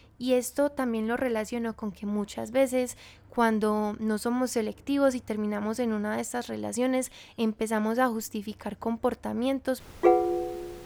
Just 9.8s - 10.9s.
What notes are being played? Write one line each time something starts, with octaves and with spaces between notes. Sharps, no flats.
F4 G#4 B4 F#5